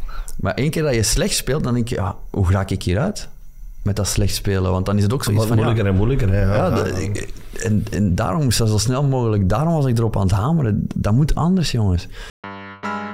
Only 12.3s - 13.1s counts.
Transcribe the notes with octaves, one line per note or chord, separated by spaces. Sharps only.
G2
G2 G#3 G#5 B5 E6 F6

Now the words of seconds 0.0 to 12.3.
Maar één keer dat je slecht speelt, dan denk je, ja, hoe raak ik hieruit? Met dat slecht spelen. Want dan is het ook zoiets van, ja, moeilijker en moeilijker. Hè. ja, en, en daarom moest dat zo snel mogelijk. Daarom was ik erop aan het hameren. Dat moet anders, jongens.